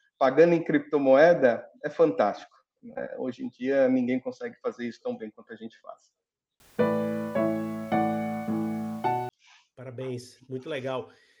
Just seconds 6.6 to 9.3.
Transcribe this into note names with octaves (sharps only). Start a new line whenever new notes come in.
A2 E3 B4 D5
A2 E3 C#5 E5
A2 E3 D5 F#5
A2 E3
B2 F#5 A5